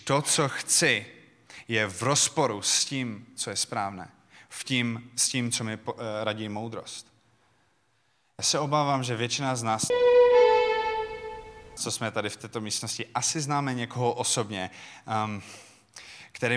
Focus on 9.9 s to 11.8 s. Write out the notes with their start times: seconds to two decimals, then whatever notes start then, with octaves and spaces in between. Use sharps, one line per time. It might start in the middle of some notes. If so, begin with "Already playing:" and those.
Already playing: B4
10.31 A4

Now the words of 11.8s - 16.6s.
co jsme tady v této místnosti, asi známe někoho osobně, um, který